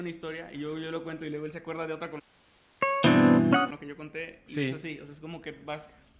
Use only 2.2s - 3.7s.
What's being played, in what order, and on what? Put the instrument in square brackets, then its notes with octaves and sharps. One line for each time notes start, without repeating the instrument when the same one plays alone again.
[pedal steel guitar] C#5
[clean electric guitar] G2 B2 E3 [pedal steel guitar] B3 C4 D4
[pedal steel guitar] C#4 F#5 D#6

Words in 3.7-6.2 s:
lo que yo conté. Y Sí. es así, o sea, es como que vas...